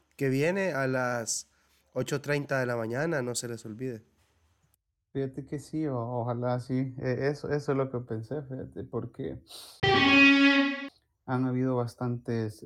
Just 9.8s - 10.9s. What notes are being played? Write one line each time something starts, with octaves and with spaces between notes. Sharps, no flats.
G4
C#4
C#4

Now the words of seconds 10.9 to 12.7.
han habido bastantes